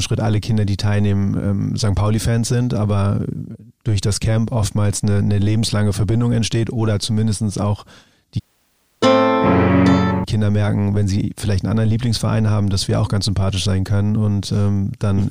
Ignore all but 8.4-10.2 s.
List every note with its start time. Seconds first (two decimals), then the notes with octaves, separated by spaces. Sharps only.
9.02 A2 C4 A4
9.43 F#2 A#2 C#3
9.86 A4